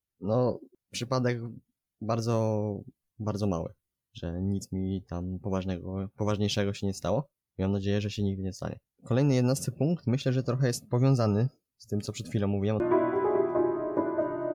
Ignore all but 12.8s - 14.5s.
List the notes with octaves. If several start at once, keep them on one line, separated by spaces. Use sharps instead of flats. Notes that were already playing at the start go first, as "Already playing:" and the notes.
Already playing: B2 F#3 D4 D#4 F4 F#4
E4 F#4
G4
G#4
F4 G4
D#4 F4
D4 E4
D#4